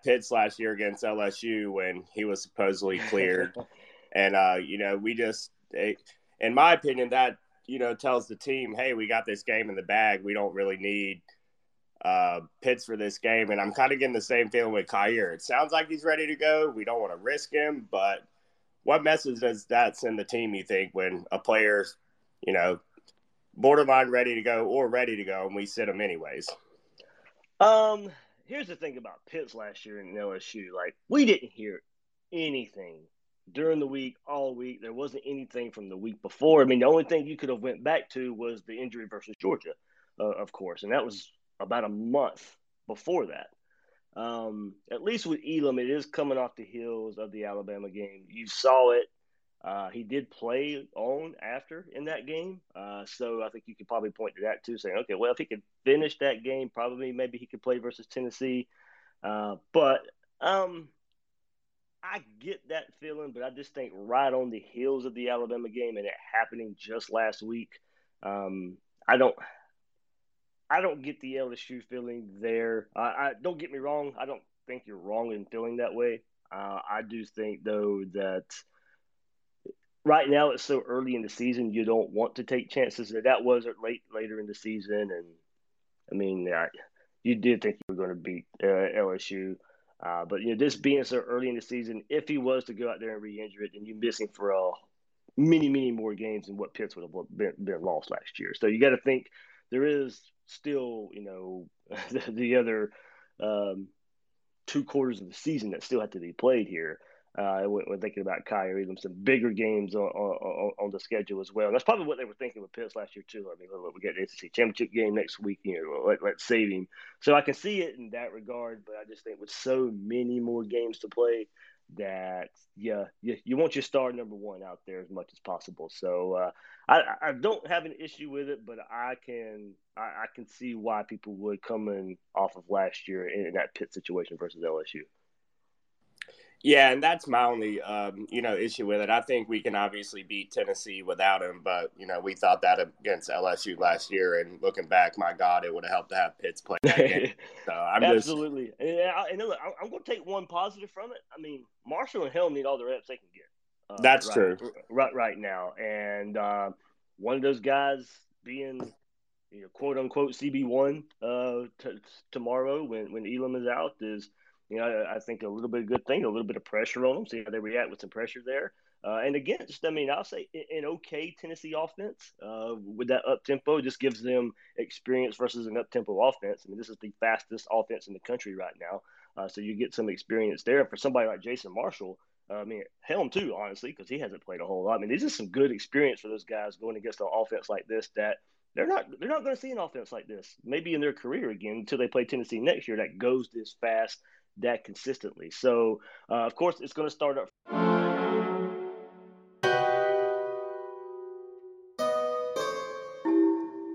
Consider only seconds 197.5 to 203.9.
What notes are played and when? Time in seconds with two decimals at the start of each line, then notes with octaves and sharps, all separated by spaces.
197.70 F3 A3 C#4 D4 F4
198.17 F#3 A3
199.63 F#4 G4 B4 D#5
201.99 B3 D#5
202.56 A4 C5 C#5 C#6
203.25 E4 G4 A5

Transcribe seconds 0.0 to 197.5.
Pitts last year against LSU when he was supposedly cleared, and uh, you know, we just, it, in my opinion, that you know tells the team, hey, we got this game in the bag. We don't really need uh, Pitts for this game, and I'm kind of getting the same feeling with Kaiir. It sounds like he's ready to go. We don't want to risk him, but what message does that send the team? You think when a player's, you know, borderline ready to go or ready to go, and we sit them anyways? Um, here's the thing about Pitts last year in LSU. Like, we didn't hear anything during the week, all week. There wasn't anything from the week before. I mean, the only thing you could have went back to was the injury versus Georgia, uh, of course, and that was about a month before that. Um, at least with Elam, it is coming off the heels of the Alabama game. You saw it. Uh, he did play on after in that game. Uh, so I think you could probably point to that too, saying, okay, well, if he could finish that game, probably maybe he could play versus Tennessee. Uh, but um, I get that feeling, but I just think right on the heels of the Alabama game and it happening just last week, um, I don't. I don't get the LSU feeling there. I don't get me wrong. I don't think you're wrong in feeling that way. Uh, I do think though that right now it's so early in the season you don't want to take chances. That that wasn't late later in the season, and I mean, I, you did think you were going to beat uh, LSU, uh, but you know this being so early in the season, if he was to go out there and re-injure it, then you're missing for uh, many, many more games than what Pitts would have been, been lost last year. So you got to think there is still, you know, the, the other um, two quarters of the season that still have to be played here. Uh, when, thinking about Kaiir Elam, some bigger games on, on, on, the schedule as well. And that's probably what they were thinking with Pitts last year too. I mean, we get the SEC championship game next week. You know, let, let's save him. So I can see it in that regard, but I just think with so many more games to play, that yeah, you, you want your star number one out there as much as possible. So uh, I, I don't have an issue with it, but I can I, I can see why people would come in off of last year in, in that Pitt situation versus LSU. Yeah, and that's my only um, you know issue with it. I think we can obviously beat Tennessee without him, but you know we thought that against LSU last year, and looking back, my God, it would have helped to have Pitts play that game. So I'm absolutely, just... and, I, and look, I'm going to take one positive from it. I mean, Marshall and Helm need all the reps they can get. Uh, that's right, true, right right now, and uh, one of those guys being you know quote unquote CB one uh, t- tomorrow when when Elam is out is you know, I, think a little bit of good thing, a little bit of pressure on them, see how they react with some pressure there. Uh, and again, just I mean, I'll say an okay Tennessee offense uh, with that up tempo just gives them experience versus an up tempo offense. I mean, this is the fastest offense in the country right now, uh, so you get some experience there. For somebody like Jason Marshall, uh, I mean, Helm too, honestly, because he hasn't played a whole lot. I mean, this is some good experience for those guys going against an offense like this that they're not they're not going to see an offense like this maybe in their career again until they play Tennessee next year that goes this fast that consistently. So, uh, of course, it's going to start up